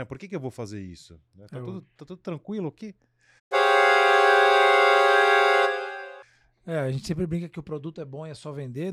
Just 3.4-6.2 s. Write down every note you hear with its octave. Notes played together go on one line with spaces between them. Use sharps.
G4 G#4 C5 C#5 F5 F#5